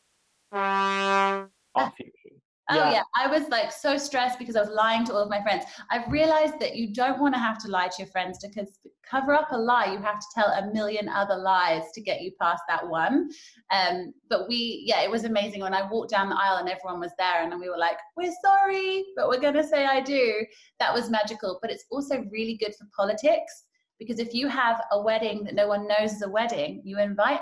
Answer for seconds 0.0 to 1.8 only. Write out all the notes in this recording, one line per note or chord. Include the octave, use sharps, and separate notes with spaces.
G3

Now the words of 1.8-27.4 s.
uh, off you? Oh Yeah. yeah. I was like so stressed because I was lying to all of my friends. I've realized that you don't want to have to lie to your friends because to cover up a lie, you have to tell a million other lies to get you past that one. Um, but we, yeah, it was amazing when I walked down the aisle and everyone was there, and then we were like, "We're sorry, but we're gonna say I do." That was magical. But it's also really good for politics because if you have a wedding that no one knows is a wedding, you invite